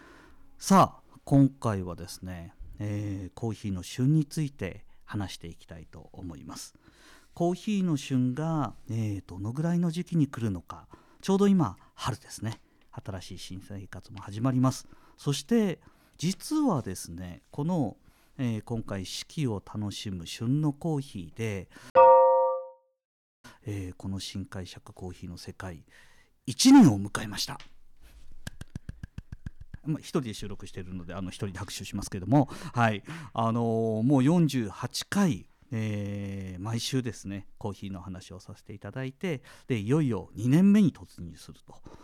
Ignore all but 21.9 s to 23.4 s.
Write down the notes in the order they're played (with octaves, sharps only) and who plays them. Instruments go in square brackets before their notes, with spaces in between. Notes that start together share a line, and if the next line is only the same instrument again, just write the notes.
[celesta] C5 F5 A#5 D6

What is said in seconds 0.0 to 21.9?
さあ今回はですね、えー、コーヒーの旬について話していきたいと思います。コーヒーの旬が、えー、どのぐらいの時期に来るのかちょうど今春ですね。新しい新生活も始まります。そして実はですねこのえー、今回四季を楽しむ旬のコーヒーで、